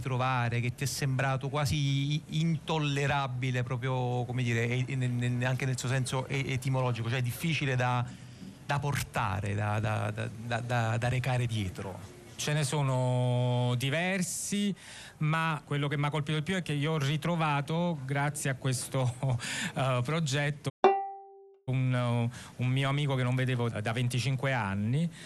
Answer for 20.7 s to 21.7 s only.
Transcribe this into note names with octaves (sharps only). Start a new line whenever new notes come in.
G4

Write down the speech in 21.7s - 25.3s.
un, un, mio amico che non vedevo da 25 anni,